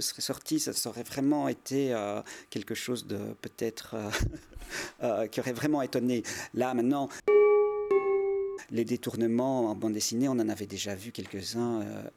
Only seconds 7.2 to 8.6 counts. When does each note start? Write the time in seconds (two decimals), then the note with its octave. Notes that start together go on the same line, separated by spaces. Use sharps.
7.28 G#4
7.91 G4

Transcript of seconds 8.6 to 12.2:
les détournements en bande dessinée, on en avait déjà vu quelques-uns.